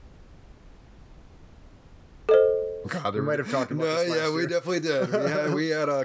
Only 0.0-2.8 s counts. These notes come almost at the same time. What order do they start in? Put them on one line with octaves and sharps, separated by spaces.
A4 D#5 C5